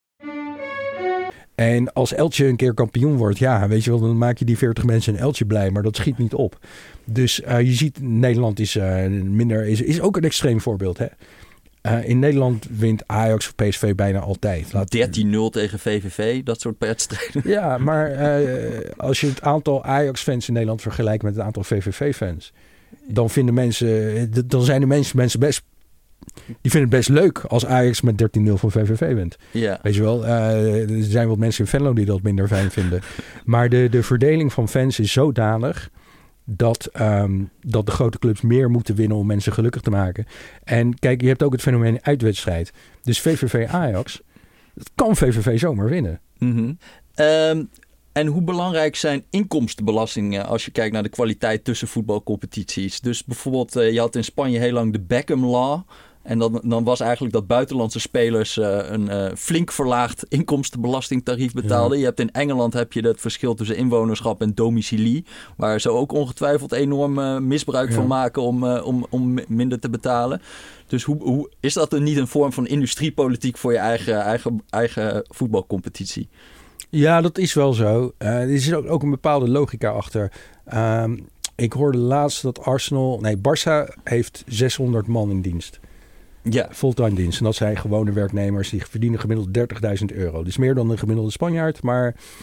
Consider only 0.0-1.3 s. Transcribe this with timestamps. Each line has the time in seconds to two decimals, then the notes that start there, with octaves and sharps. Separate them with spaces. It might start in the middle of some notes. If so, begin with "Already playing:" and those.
0.22 D4
0.59 C#5
0.96 F#4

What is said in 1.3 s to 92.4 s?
En als Eltje een keer kampioen wordt, ja, weet je wel, dan maak je die 40 mensen een Eltje blij, maar dat schiet niet op. Dus uh, je ziet, Nederland is uh, minder, is, is ook een extreem voorbeeld. Hè? Uh, in Nederland wint Ajax of PSV bijna altijd. 13-0 tegen VVV, dat soort wedstrijden. Ja, maar als je het aantal Ajax-fans in Nederland vergelijkt met het aantal VVV-fans, dan vinden mensen, dan zijn de mensen, mensen best die vinden het best leuk als Ajax met 13-0 van VVV wint. Ja. Weet je wel, uh, er zijn wat mensen in Venlo die dat minder fijn vinden. Maar de, de verdeling van fans is zodanig dat, um, dat de grote clubs meer moeten winnen om mensen gelukkig te maken. En kijk, je hebt ook het fenomeen uitwedstrijd. Dus VVV Ajax, dat kan VVV zomaar winnen. Mm -hmm. um, en hoe belangrijk zijn inkomstenbelastingen als je kijkt naar de kwaliteit tussen voetbalcompetities? Dus bijvoorbeeld, uh, je had in Spanje heel lang de Beckham Law. En dan, dan was eigenlijk dat buitenlandse spelers uh, een uh, flink verlaagd inkomstenbelastingtarief betaalden. Ja. Je hebt in Engeland heb je het verschil tussen inwonerschap en domicilie. Waar ze ook ongetwijfeld enorm uh, misbruik ja. van maken om, om, om minder te betalen. Dus hoe, hoe, is dat dan niet een vorm van industriepolitiek voor je eigen, eigen, eigen voetbalcompetitie? Ja, dat is wel zo. er is ook, ook een bepaalde logica achter. Um, ik hoorde laatst dat Arsenal... Nee, Barça heeft 600 man in dienst. Ja. Fulltime dienst. En dat zijn gewone werknemers die verdienen gemiddeld 30.000 euro. Dus meer dan een gemiddelde Spanjaard, maar